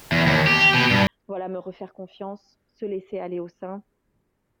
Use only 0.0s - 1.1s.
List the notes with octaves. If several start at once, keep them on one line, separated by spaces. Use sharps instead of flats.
E2
D#2
G4
B2
G2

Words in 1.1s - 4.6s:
voilà, me refaire confiance, se laisser aller au sein